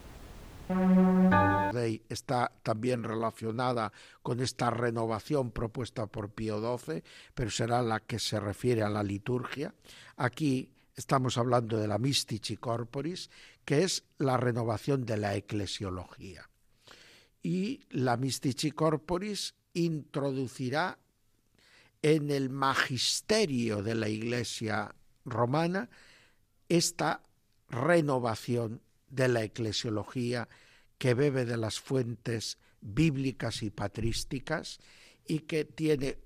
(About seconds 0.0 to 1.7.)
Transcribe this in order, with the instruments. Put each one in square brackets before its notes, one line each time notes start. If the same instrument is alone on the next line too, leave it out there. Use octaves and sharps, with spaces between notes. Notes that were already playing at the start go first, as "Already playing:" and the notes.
[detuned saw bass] F#3
[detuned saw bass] G2 [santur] D4 G#5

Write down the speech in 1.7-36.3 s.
Dei, está también relacionada con esta renovación propuesta por Pío XII, pero será la que se refiere a la liturgia. Aquí estamos hablando de la Mystici Corporis, que es la renovación de la eclesiología. Y la Mystici Corporis introducirá en el magisterio de la Iglesia romana esta renovación de la eclesiología que bebe de las fuentes bíblicas y patrísticas y que tiene